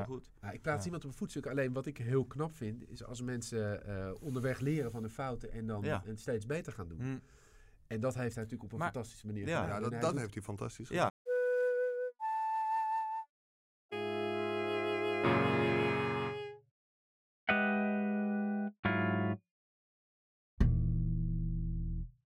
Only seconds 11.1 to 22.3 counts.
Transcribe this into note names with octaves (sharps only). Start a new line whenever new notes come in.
B4
A5
G#2 F4 G#4 E5
F#2 A#2 C#3
G#3 G4 B4 D#5 E5 F#5
G#2 F#3 E4 F4
D#1 E3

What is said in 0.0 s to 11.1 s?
goed. Nou, ik plaats Ja. iemand op een voetstuk. Alleen wat ik heel knap vind, is als mensen eh, onderweg leren van hun fouten en dan Ja. het steeds beter gaan doen. Hm. En dat heeft hij natuurlijk op een Maar- fantastische manier Ja, gedaan. Ja, dat, hij dat doet- heeft hij fantastisch gedaan.